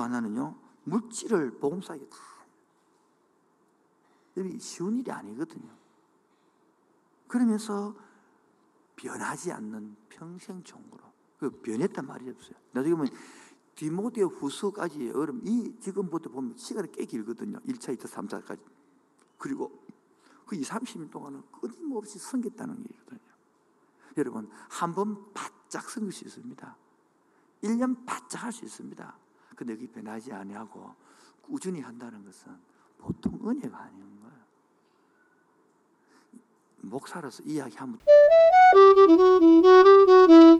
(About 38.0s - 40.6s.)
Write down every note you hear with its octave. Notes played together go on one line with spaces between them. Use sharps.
D5
E5
F#5
G4
G4
E4
F#4
E4
F#4
G4
F#4
E4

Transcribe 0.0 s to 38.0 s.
하나는요, 물질을 복음사에게 다 쉬운 일이 아니거든요. 그러면서 변하지 않는 평생 종으로. 그 변했단 말이 없어요. 나중에 보면 디모데 후서까지 여러분 이 지금부터 보면 시간이 꽤 길거든요. 1차, 2차, 3차까지. 그리고 그 2, 30년 동안은 끊임없이 섬겼다는 얘기거든요. 여러분 한번 바짝 섬길 수 있습니다. 1년 바짝 할수 있습니다. 근데 그게 변하지 아니하고 꾸준히 한다는 것은 보통 은혜가 거예요. 목사로서 이야기하면